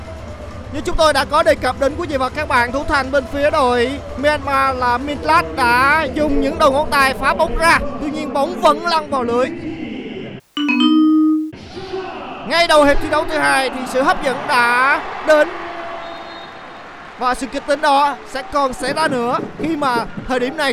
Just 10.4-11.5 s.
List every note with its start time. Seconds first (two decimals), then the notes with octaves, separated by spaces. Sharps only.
10.57 D4
10.69 B3
10.80 D#4